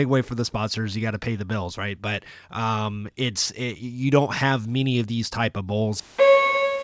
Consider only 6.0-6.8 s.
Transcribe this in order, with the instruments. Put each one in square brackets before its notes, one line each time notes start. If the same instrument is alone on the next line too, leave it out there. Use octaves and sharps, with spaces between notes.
[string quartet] C#5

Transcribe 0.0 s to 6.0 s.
away from the sponsors. You got to pay the bills, right? But um, it's it, you don't have many of these type of bowls